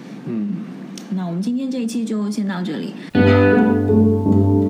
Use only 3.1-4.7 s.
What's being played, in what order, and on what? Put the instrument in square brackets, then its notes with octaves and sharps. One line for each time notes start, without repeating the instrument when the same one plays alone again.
[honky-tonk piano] G2 [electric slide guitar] B3
[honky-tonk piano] A3
A3
G2